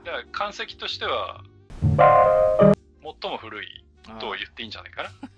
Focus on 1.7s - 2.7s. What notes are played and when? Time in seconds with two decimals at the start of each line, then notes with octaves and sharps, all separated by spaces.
1.82 F2 A2 D3
1.99 C5 D5 D#5 F5 F#5 C6
2.26 C5 D#5
2.59 D#3 G3 G#4 D5 D#5